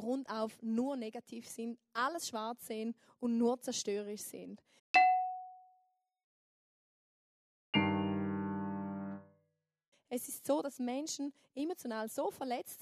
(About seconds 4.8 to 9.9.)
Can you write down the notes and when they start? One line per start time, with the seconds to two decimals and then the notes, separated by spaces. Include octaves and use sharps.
4.94 F#5 E7
7.74 G2 D#3 C7 D7 F7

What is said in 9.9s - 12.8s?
Es ist so, dass Menschen emotional so verletzt